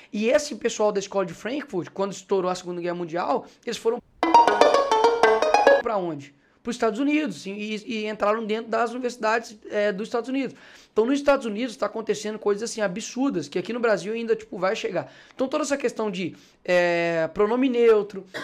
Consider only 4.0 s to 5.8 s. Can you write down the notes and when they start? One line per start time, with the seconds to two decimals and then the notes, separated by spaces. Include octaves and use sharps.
4.23 E4
4.34 A#5
4.47 G#3
4.61 D5
4.74 C#5
4.91 A4
5.04 A#4
5.23 A3
5.42 D#5
5.54 G#5
5.67 C#5